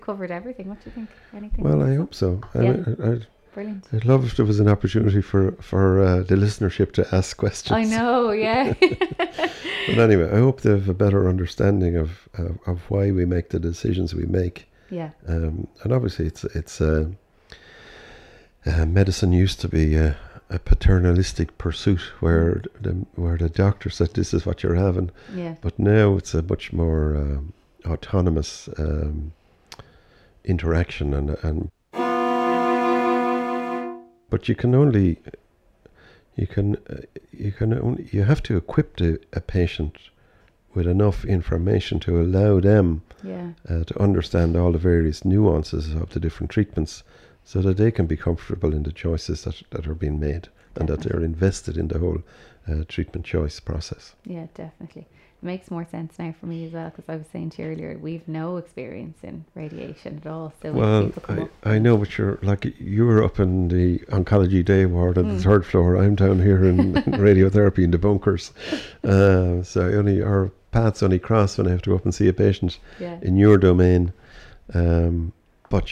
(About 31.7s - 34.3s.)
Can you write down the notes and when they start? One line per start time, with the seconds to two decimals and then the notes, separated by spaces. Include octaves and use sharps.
31.94 B3 F4